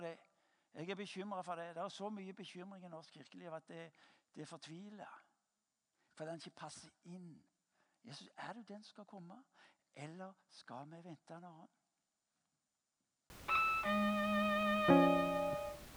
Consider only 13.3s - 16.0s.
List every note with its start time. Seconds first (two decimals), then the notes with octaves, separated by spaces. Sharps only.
13.49 E6
13.85 G#3 D#5
14.88 F3 C#4 D5 G#5